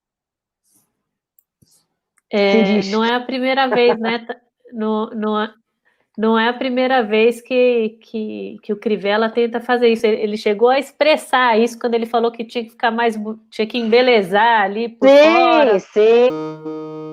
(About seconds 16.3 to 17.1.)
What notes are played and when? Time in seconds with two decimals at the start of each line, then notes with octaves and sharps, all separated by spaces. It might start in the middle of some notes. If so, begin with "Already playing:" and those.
Already playing: D#3
16.65 D#3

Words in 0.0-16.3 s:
É, não é a primeira vez, né? No, no, não é a primeira vez que, que, que o Crivella tenta fazer isso. Ele chegou a expressar isso quando ele falou que tinha que ficar mais, tinha que embelezar ali por sim, fora, sim.